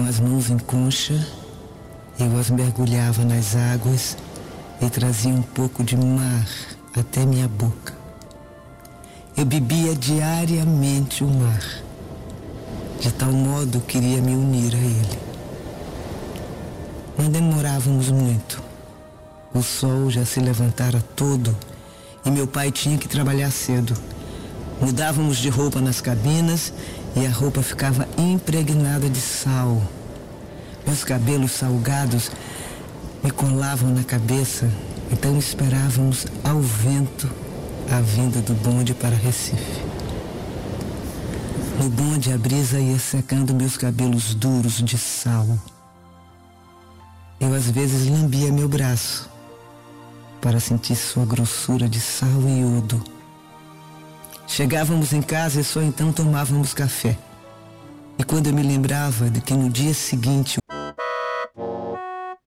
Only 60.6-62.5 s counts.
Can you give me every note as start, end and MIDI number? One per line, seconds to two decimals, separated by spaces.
60.70 60.89 38
60.70 60.89 76
60.70 60.89 83
60.70 60.89 91
60.99 61.44 71
60.99 61.44 73
60.99 61.44 75
60.99 61.44 76
61.57 61.93 42
61.57 61.93 46
61.94 62.32 66